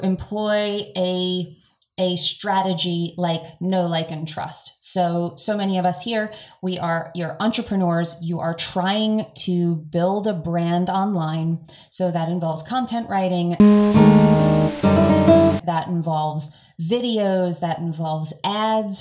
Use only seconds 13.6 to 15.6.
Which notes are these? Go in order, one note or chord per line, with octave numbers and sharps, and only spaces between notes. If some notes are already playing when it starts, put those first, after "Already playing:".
Already playing: G#3
D#2 D#3 G#3 A3
D4
F#2 D3 G3 D#4
E4
D#4
E4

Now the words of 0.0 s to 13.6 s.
employ a a strategy like know like, and trust. So, so many of us here, we are, you're entrepreneurs. You are trying to build a brand online. So that involves content writing.